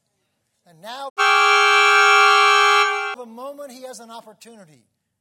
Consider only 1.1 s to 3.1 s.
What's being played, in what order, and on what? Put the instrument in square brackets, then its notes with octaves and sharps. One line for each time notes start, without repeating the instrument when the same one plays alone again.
[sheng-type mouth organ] G#4 G5 C#6 D6 E6 F6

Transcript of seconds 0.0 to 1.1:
And now,